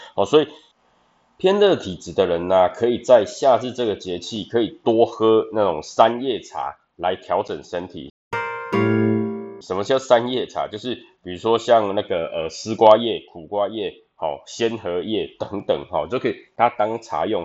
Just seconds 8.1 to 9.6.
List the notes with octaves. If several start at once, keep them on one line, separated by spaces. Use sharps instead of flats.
A#4 C5 D5
A2 G3 C#5 F5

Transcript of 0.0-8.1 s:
哦，所以偏热体质的人呢，可以在夏至这个节气可以多喝那种三叶茶来调整身体。